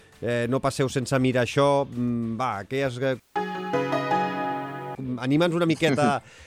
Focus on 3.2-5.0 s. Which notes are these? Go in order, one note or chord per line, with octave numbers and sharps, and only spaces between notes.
F#3 G#4
F#3
C#3 B4
C#3 D#5
F#3 G#5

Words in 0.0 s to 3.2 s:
eh, no passeu sense mirar això, mm, va, que es,